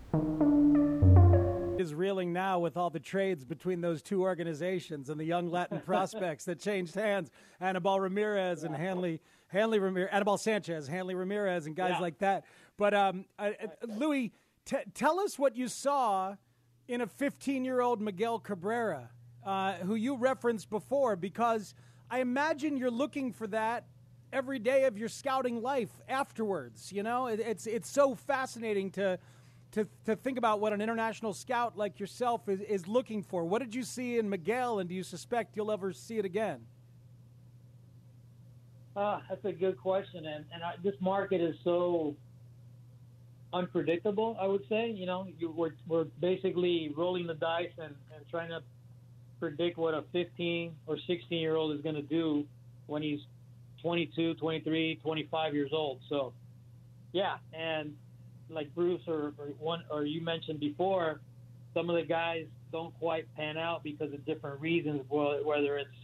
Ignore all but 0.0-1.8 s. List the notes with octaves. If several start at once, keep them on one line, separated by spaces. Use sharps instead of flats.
D#3
D4
D5
F#2
F4
C#5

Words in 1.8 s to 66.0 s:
is reeling now with all the trades between those two organizations and the young Latin prospects that changed hands. Anibal Ramirez and Hanley, Hanley Ramirez, Anibal Sanchez, Hanley Ramirez, and guys Yeah. like that. But um, uh, uh, Louis, t- tell us what you saw in a 15-year-old Miguel Cabrera, uh, who you referenced before, because I imagine you're looking for that every day of your scouting life afterwards. You know, it, it's it's so fascinating to to to think about what an international scout like yourself is, is looking for. What did you see in Miguel, and do you suspect you'll ever see it again? Uh, that's a good question, and and I, this market is so unpredictable. I would say, you know, you, we're we're basically rolling the dice and, and trying to predict what a 15 or 16 year old is going to do when he's 22, 23, 25 years old. So, yeah, and like Bruce or, or one or you mentioned before, some of the guys don't quite pan out because of different reasons, wh- whether it's